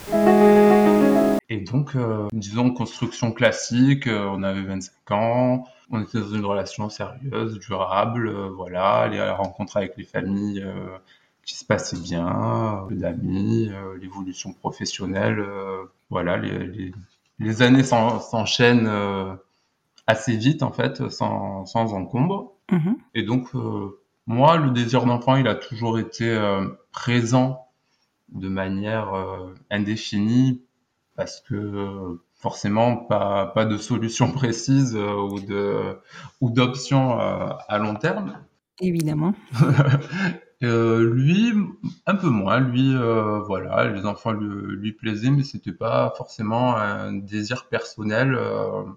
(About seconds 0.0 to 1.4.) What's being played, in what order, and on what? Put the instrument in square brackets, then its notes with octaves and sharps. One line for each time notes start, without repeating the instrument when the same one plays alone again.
[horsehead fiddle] G#3 [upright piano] E4
[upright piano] F#4
G#4
G#4
F#4
D#4
C#4
E4